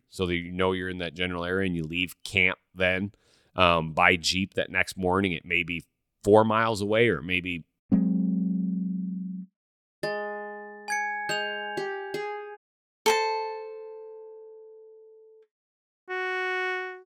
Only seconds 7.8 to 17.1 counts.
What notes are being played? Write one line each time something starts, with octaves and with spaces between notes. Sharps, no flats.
F#3 G#3 C4
G#3 A6
G#5 G#6 C#7
G#3 G6 F7
G4
G#4
A4 C5 A5
F#4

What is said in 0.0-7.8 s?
So that you know you're in that general area and you leave camp then um, by Jeep that next morning. It may be four miles away or maybe